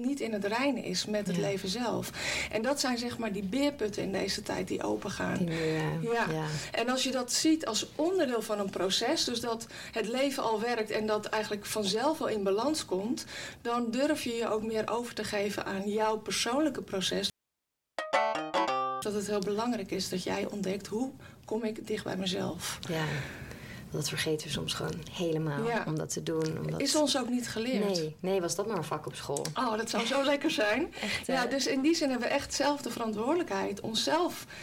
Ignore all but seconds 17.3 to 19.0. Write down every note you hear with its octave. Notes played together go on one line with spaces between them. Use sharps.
D#5
A3 D5 E5 F#5
D#3 D#5
F#3 A3 C4 E4
C3 G4